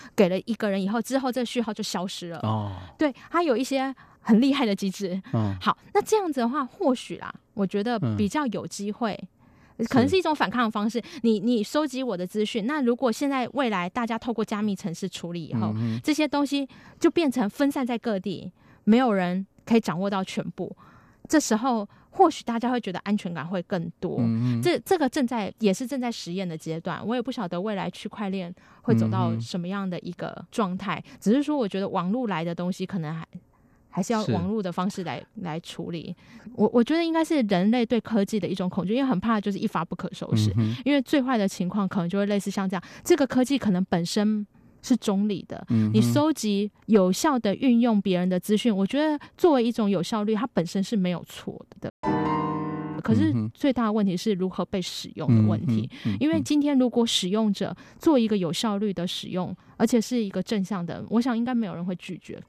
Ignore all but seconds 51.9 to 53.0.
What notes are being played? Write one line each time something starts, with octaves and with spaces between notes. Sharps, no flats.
G2 D#3 G3 B3 D#4 A5 B5
A#5 C6